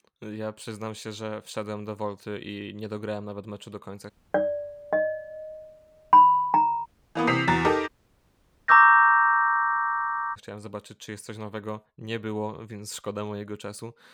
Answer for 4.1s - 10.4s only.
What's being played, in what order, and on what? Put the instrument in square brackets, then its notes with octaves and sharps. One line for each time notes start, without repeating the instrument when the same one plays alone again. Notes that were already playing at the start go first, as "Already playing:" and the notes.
[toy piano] D5
D#5
B5
A#5
[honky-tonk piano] E3 A#3 B3
C3 E3 D#6 B6 C7 F7
E2 F#4 A#5 A6
D#4 G4 A4 A#4 D6
[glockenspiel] A#5 C#6 D6 E6 G6 A#6